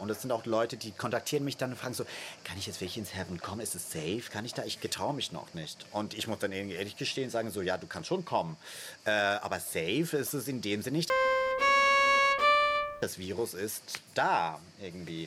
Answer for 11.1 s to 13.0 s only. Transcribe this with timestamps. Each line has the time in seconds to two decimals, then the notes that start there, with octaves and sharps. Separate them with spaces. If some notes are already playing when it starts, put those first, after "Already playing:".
Already playing: C5
11.59 C#5
12.40 D5